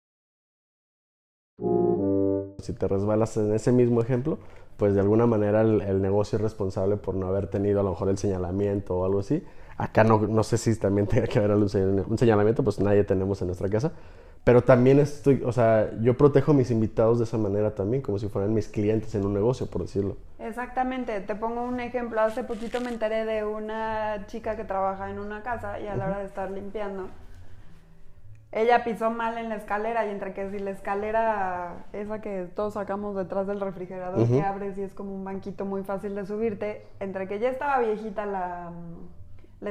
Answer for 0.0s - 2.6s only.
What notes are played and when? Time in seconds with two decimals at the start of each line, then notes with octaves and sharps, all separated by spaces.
1.60 A#1 F#3 F4 G#4
1.96 G2 D4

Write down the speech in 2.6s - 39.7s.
si te resbalas en ese mismo ejemplo, pues de alguna manera el, negocio es responsable por no haber tenido a lo mejor el señalamiento o algo así. Acá no, no sé si también tenga que haber un señalamiento, pues nadie tenemos en nuestra casa. Pero también estoy, o sea, yo protejo a mis invitados de esa manera también, como si fueran mis clientes en un negocio, por decirlo. Exactamente, te pongo un ejemplo. Hace poquito me enteré de una chica que trabaja en una casa y a la hora de estar limpiando, ella pisó mal en la escalera y entre que si la escalera, esa que todos sacamos detrás del refrigerador, que abres y es como un banquito muy fácil de subirte, entre que ya estaba viejita la, la